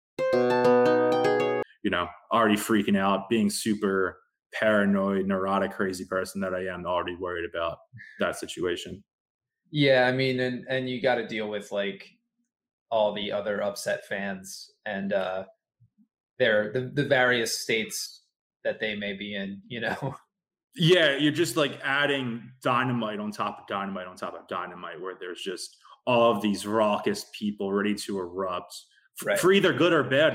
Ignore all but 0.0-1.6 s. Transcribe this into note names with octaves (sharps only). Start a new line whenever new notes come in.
C5
B2
A5
B3
D#4
G5
G#4
C#5